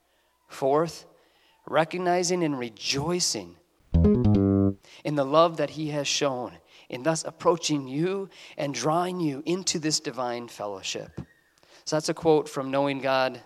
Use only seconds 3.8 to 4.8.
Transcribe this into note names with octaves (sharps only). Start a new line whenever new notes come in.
E2
G#3
B2
G#2
G2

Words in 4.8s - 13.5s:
in the love that He has shown, in thus approaching you and drawing you into this divine fellowship. So that's a quote from Knowing God.